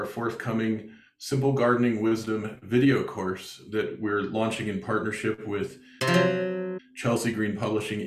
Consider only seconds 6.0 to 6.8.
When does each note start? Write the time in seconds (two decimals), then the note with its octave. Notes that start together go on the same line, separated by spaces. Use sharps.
6.01 C3
6.07 F3
6.14 F#3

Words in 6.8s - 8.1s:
Chelsea Green Publishing